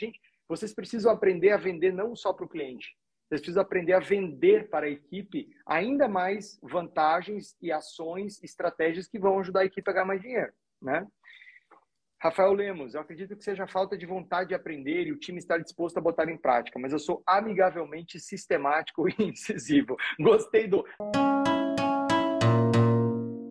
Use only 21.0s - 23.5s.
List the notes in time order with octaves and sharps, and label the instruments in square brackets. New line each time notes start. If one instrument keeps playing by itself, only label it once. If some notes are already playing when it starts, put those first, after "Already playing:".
Already playing: [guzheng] G#3
C#4
E4
C#4
E4
A#2
A#2